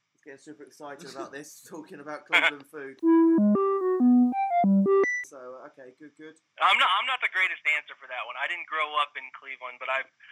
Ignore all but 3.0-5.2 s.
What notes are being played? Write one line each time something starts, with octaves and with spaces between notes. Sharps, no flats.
E4
G#3
G4
F#4
B3
G5
F5
G3
G4
B6